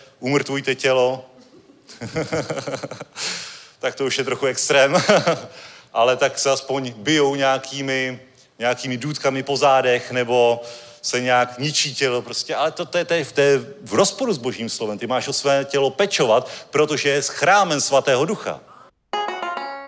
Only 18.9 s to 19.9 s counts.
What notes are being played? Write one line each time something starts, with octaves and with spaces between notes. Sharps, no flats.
G#4
F#4
F4
C#4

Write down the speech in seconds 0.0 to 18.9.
umrtvujte tělo, tak to už je trochu extrém, ale tak se aspoň bijou nějakými, nějakými důdkami po zádech, nebo se nějak ničí tělo prostě, ale to, to, je, to, je, to je v rozporu s božím slovem. Ty máš o své tělo pečovat, protože je chrámen svatého ducha.